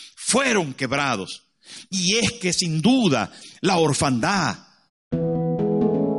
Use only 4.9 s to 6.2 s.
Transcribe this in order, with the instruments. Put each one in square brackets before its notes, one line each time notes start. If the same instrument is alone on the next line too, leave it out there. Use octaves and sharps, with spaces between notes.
[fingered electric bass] E3 [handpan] B3
[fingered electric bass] B3
[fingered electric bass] E3 [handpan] G#3
[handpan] A3 [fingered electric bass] B3
[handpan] C#4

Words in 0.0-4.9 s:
fueron quebrados. Y es que sin duda la orfandad